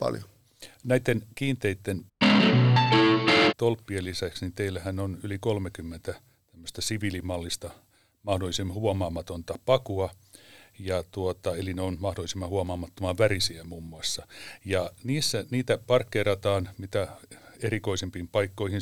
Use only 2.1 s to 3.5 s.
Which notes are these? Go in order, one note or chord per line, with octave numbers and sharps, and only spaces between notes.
G#3 B3 C#4 A#5
F#3 A3
B2
A5
E4 A4
D#4 F4 A4 C#5 F5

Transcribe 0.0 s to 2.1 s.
paljon. Näiden kiinteiden